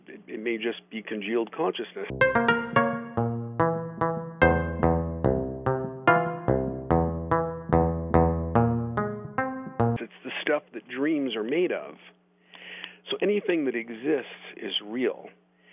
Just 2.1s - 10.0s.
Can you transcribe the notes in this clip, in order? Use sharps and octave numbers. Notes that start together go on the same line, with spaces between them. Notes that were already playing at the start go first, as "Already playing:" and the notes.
Already playing: C2
C5
A#3
A#4
A#3 C#5
A#2
E3
E3
E2 C5
E2
C2
C3
E3 F4
C2
E2
E3
E2
E2
A#2
G#3
C4
A#2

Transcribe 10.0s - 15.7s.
It's the stuff that dreams are made of. So anything that exists is real.